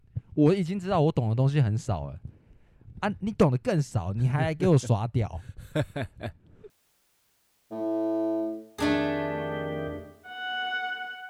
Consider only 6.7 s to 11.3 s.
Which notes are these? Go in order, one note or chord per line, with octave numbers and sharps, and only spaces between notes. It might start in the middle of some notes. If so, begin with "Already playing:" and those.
A2
F2 D#3 A3 D4 G4 G#4
F#5